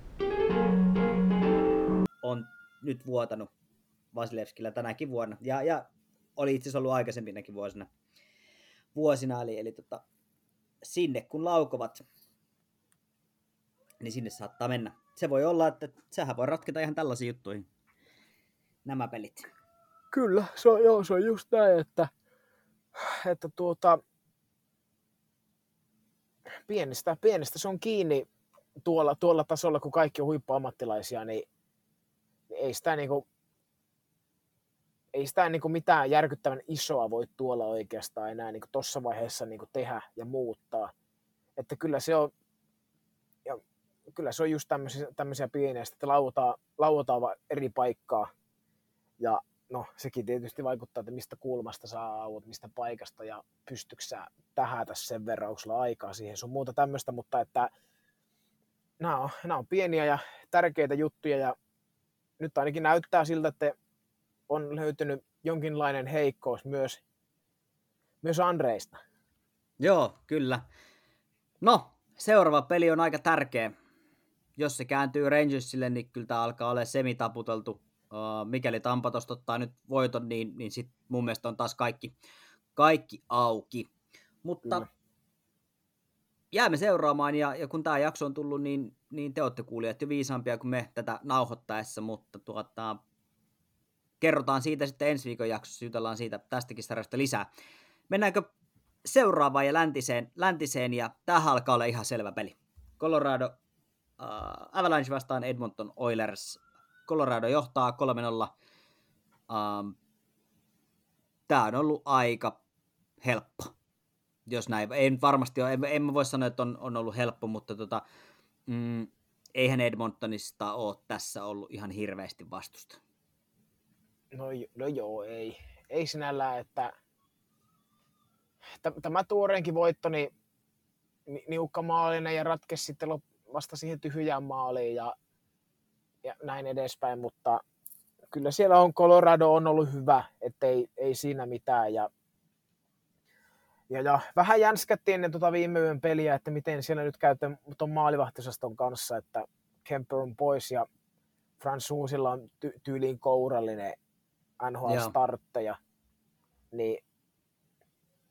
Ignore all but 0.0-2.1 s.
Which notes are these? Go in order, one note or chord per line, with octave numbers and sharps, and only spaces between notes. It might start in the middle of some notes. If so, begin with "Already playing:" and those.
G4
G#4
A4
F#3 G#4 A#4
F#3 G#4 A#4
G#4
D#4 G4 A4
F#3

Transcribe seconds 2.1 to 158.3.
on nyt vuotanut Vasilevskillä tänäkin vuonna, ja, ja oli itse asiassa ollut aikaisempinakin vuosina, vuosina eli, eli tota, sinne kun laukovat, niin sinne saattaa mennä. Se voi olla, että sehän voi ratketa ihan tällaisiin juttuihin, nämä pelit. Kyllä, se on, joo, se on just näin, että, että tuota, pienestä, pienestä se on kiinni tuolla, tuolla tasolla, kun kaikki on huippuammattilaisia, niin, niin ei sitä niinku, ei sitä niin kuin mitään järkyttävän isoa voi tuolla oikeastaan enää niin tuossa vaiheessa niin kuin tehdä ja muuttaa. Että kyllä se on, ja kyllä se on just tämmöisiä, tämmöisiä pieniä, että lauotaan, lauotaan eri paikkaa. Ja no, sekin tietysti vaikuttaa, että mistä kulmasta saa aavut, mistä paikasta ja pystyykö sä tähätä sen verran, onko sulla aikaa siihen sun muuta tämmöistä, mutta että nämä on, nämä on pieniä ja tärkeitä juttuja ja nyt ainakin näyttää siltä, että on löytynyt jonkinlainen heikkous myös, myös Andreista. Joo, kyllä. No, seuraava peli on aika tärkeä. Jos se kääntyy Rangersille, niin kyllä tämä alkaa olla semitaputeltu. Mikäli Tampa ottaa nyt voiton, niin, niin sit mun mielestä on taas kaikki, kaikki auki. Mutta kyllä. jäämme seuraamaan, ja, ja kun tämä jakso on tullut, niin, niin te olette kuulijat jo viisaampia kuin me tätä nauhoittaessa, mutta tuota, kerrotaan siitä sitten ensi viikon jaksossa, jutellaan siitä tästäkin sarjasta lisää. Mennäänkö seuraavaan ja läntiseen, läntiseen ja tähän alkaa olla ihan selvä peli. Colorado uh, Avalanche vastaan Edmonton Oilers. Colorado johtaa 3-0. Um, Tämä on ollut aika helppo, jos näin. En varmasti ole, en, en voi sanoa, että on, on ollut helppo, mutta tota, mm, eihän Edmontonista ole tässä ollut ihan hirveästi vastusta. No, no joo, ei. Ei sinällään, että tämä tuoreenkin voitto, niin niukka maalinen ja ratkesi sitten vasta siihen tyhjään maaliin ja, ja näin edespäin, mutta kyllä siellä on Colorado on ollut hyvä, ettei ei siinä mitään ja, ja, ja vähän jänskättiin ennen tuota viime yön peliä, että miten siellä nyt käytetään tuon maalivahtisaston kanssa, että Kemper on pois ja Fransuusilla on ty- tyyliin kourallinen NHL-startteja, niin